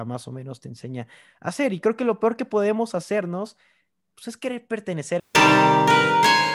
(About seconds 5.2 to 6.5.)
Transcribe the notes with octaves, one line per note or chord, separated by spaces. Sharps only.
C3 D#3 G3 G4 A5
A#4 B4
C5 C#5 G#5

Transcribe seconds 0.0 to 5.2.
más o menos te enseña a hacer. Y creo que lo peor que podemos hacernos pues, es querer pertenecer